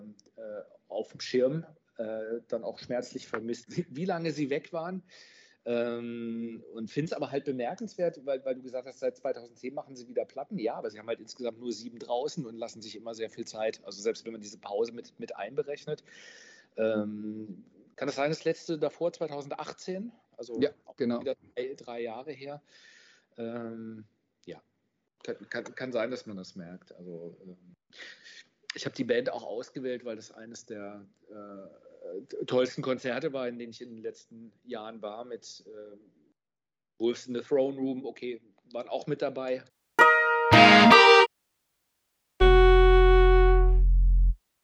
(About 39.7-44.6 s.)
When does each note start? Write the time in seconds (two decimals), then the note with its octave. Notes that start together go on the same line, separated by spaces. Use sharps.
39.99 A#4 D#5
40.53 A#2 G#3 D#4 F5
40.91 G4 A#4 B5 D6 D#6
42.41 F1 F#4